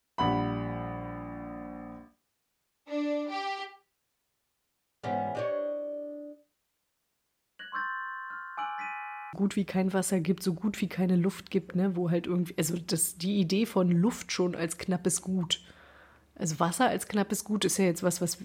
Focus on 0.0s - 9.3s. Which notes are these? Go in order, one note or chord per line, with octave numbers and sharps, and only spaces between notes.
A#1 G3 F#5 B5
D4
G4
G#2 E3 G3 B3 C#4 G4
D4 G4 C#5 D#5
F#6 G#6 A#6 F#7
C6 C#6 E6 G6 A6
F6
G#5 D6 E6 F#6 D7 F#7
A6 B6 D7 D#7